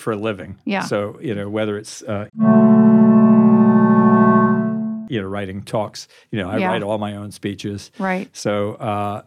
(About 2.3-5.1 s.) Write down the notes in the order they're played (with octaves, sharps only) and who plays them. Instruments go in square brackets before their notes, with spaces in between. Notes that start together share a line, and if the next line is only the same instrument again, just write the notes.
[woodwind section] B2 D3 F#3 G#3 A3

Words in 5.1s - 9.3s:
you know writing talks, you know I Yeah. write all my own speeches. Right. So uh,